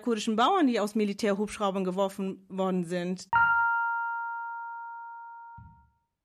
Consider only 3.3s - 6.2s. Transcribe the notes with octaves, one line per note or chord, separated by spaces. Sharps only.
A#5 F6